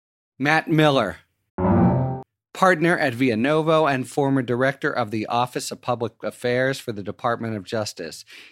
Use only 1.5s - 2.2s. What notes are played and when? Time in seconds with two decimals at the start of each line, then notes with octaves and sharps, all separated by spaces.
1.58 F#2
1.64 G2
1.70 A#2
1.76 F2
1.83 C3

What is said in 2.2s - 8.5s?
partner at Novo and former director of the Office of Public Affairs for the Department of Justice.